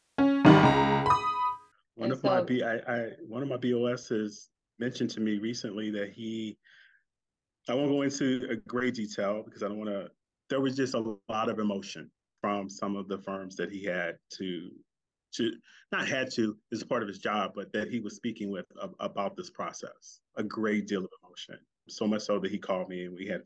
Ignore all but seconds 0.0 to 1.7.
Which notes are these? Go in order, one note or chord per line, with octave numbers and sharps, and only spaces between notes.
C#4
G#1 D#3 G3
C#2 A#5
B5 D#6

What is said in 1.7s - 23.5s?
One and of so, my B I, I one of my BOS has mentioned to me recently that he I won't go into a great detail because I don't want to there was just a lot of emotion from some of the firms that he had to to not had to as part of his job, but that he was speaking with about this process. A great deal of emotion, so much so that he called me and we had